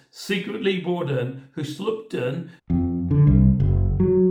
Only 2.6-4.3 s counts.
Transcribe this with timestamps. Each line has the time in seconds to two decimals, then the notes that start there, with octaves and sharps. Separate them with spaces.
2.70 F2
3.11 D3
3.27 C2
3.60 F#1
4.00 F#3